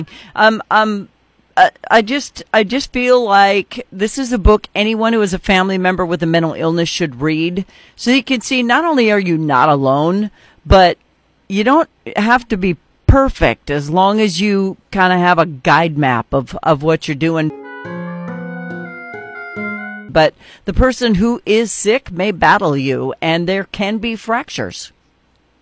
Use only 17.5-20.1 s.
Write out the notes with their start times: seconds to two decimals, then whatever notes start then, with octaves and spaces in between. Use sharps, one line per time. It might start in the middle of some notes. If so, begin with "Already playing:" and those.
Already playing: C#4 G#4
17.63 B4
17.85 F3 C#5
18.06 D5
18.28 B3 F#5
18.56 F#5
18.70 F4
18.85 F5
19.13 G#4 F#5
19.35 F5
19.56 G#3 F5
19.77 F#5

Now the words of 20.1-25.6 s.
But the person who is sick may battle you, and there can be fractures.